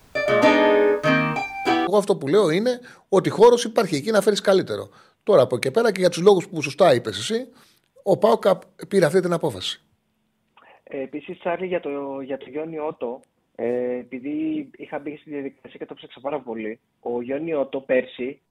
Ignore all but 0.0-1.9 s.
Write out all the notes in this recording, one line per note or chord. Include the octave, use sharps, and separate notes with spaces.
D5
A#2 G#3
G#3 B3 D4 D#4 G#4 A4
D#3 A#3 C4
G5
B3 E4 G4 F#5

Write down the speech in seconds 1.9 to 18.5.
Εγώ αυτό που λέω είναι ότι χώρος υπάρχει εκεί να φέρεις καλύτερο. Τώρα από εκεί και πέρα και για τους λόγους που σωστά είπες εσύ, ο Πάουκ πήρε αυτή την απόφαση. Ε, Επίσης, Τσάρλι, για το, για το Γιόνι Ότο, ε, επειδή είχα μπει στη διαδικασία και το ψάξα πάρα πολύ, ο Γιόνι Ότο πέρσι,